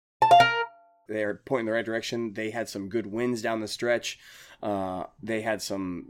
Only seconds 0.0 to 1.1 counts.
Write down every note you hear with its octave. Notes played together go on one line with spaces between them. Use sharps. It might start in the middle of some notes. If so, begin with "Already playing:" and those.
A5
F5
A#4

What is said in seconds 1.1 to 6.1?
they are pointing in the right direction. They had some good wins down the stretch. Uh, they had some